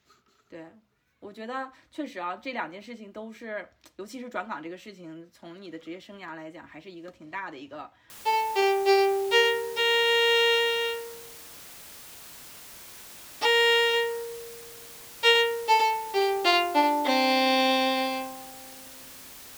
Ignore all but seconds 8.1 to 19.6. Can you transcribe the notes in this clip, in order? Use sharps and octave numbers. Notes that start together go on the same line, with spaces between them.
A4
G4
G4
A#4
A#4
A#4
A#4
A4
G4
F4
D4
C4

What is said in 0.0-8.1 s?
对，我觉得确实啊，这两件事情都是，尤其是转岗这个事情，从你的职业生涯来讲，还是一个挺大的一个